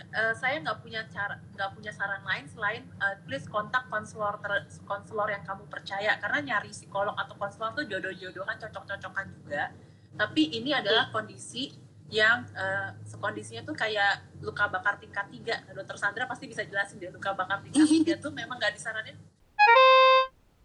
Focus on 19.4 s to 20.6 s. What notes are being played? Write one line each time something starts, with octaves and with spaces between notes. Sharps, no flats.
G#5
A#4
C5